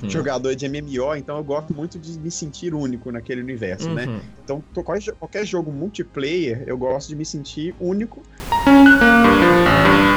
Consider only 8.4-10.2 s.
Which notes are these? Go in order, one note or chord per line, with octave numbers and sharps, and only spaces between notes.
A#5
C#4
F#6
A#3
G2
F3
A1
G2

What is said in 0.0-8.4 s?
jogador de MMO, então eu gosto muito de me sentir único naquele universo, né? Uhum. Então, to- qualquer, jogo multiplayer, eu gosto de me sentir único.